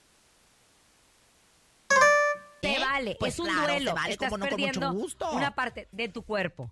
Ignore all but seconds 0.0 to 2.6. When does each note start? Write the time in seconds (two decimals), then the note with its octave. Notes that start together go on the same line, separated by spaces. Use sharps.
1.91 C#5
1.96 C5
2.01 D5